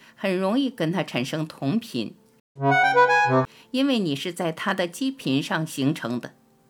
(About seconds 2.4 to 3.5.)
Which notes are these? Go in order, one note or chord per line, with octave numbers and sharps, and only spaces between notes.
C#3
F#5
G5
B4
G#5
C3